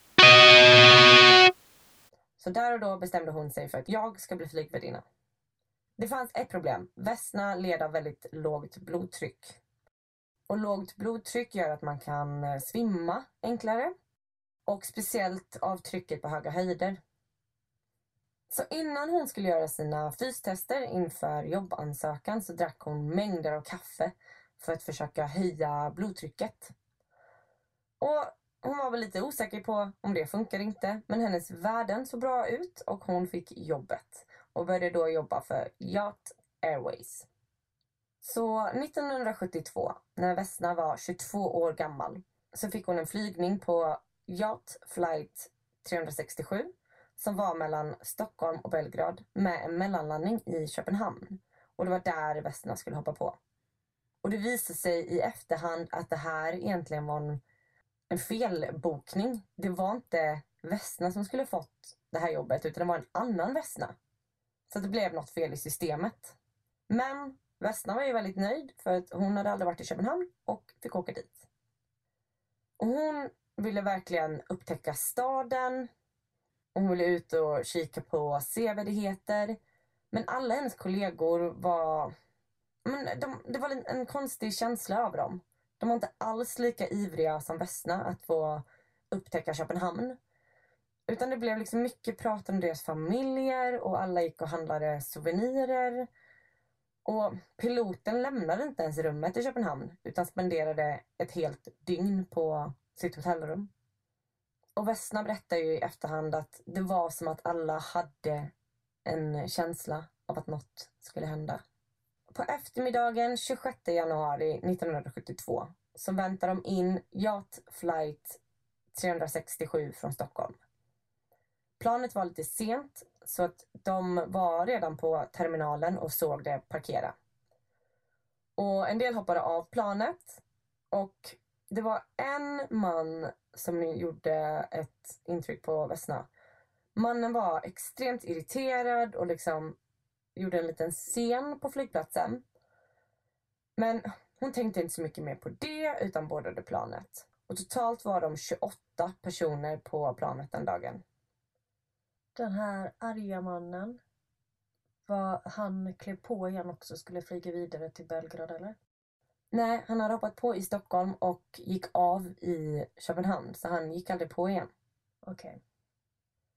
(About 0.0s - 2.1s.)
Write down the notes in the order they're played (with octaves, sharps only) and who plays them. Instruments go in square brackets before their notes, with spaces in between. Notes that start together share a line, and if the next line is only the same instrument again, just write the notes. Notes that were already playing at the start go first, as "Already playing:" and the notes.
[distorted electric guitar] F#4 D#5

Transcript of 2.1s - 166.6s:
Så där och då bestämde hon sig för att jag ska bli flygvärdinna. Det fanns ett problem. Vesna led av väldigt lågt blodtryck. Och lågt blodtryck gör att man kan eh, svimma enklare. Och speciellt av trycket på höga höjder. Så innan hon skulle göra sina fystester inför jobbansökan så drack hon mängder av kaffe för att försöka höja blodtrycket. Och hon var väl lite osäker på om det funkar inte, men hennes värden såg bra ut och hon fick jobbet och började då jobba för Yacht Airways. Så 1972, när Vesna var 22 år gammal, så fick hon en flygning på Yacht Flight 367 som var mellan Stockholm och Belgrad med en mellanlandning i Köpenhamn. Och det var där Vesna skulle hoppa på. Och det visade sig i efterhand att det här egentligen var en, en felbokning. Det var inte Vesna som skulle fått det här jobbet utan det var en annan Vesna. Så det blev något fel i systemet. Men Vesna var ju väldigt nöjd för att hon hade aldrig varit i Köpenhamn och fick åka dit. Och hon ville verkligen upptäcka staden. Och hon ville ut och kika på sevärdheter. Men alla hennes kollegor var... Men de, det var en, en konstig känsla över dem. De var inte alls lika ivriga som Vesna att få upptäcka Köpenhamn. Utan det blev liksom mycket prat om deras familjer och alla gick och handlade souvenirer. Och piloten lämnade inte ens rummet i Köpenhamn utan spenderade ett helt dygn på sitt hotellrum. Och Vesna berättar ju i efterhand att det var som att alla hade en känsla av att något skulle hända. På eftermiddagen 26 januari 1972 så väntar de in Yacht Flight 367 från Stockholm. Planet var lite sent Så att de var redan på terminalen och såg det parkera. Och en del hoppade av planet och det var en man som gjorde ett intryck på Vesna. Mannen var extremt irriterad och liksom gjorde en liten scen på flygplatsen. Men hon tänkte inte så mycket mer på det utan boardade planet. Och totalt var de 28 personer på planet den dagen. Den här arga mannen, var han klev på igen också skulle flyga vidare till Belgrad eller? Nej, han hade hoppat på i Stockholm och gick av i Köpenhamn så han gick aldrig på igen. Okej. Okay.